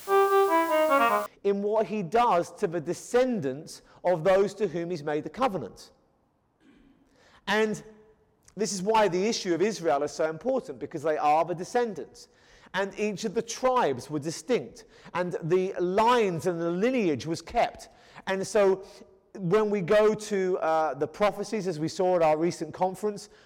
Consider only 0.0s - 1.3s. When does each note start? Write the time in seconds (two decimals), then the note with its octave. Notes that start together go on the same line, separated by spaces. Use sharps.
0.09 G4
0.29 G4
0.49 E4
0.70 D#4
0.90 C#4
0.99 A#3
1.10 G#3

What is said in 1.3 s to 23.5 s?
in what he does to the descendants of those to whom he's made the covenant. And this is why the issue of Israel is so important, because they are the descendants and each of the tribes were distinct, and the lines and the lineage was kept. And so when we go to uh, the prophecies, as we saw at our recent conference